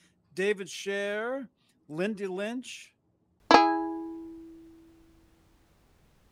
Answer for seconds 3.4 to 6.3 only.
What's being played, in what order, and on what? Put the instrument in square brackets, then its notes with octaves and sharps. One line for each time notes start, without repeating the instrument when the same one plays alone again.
[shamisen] E4 G#4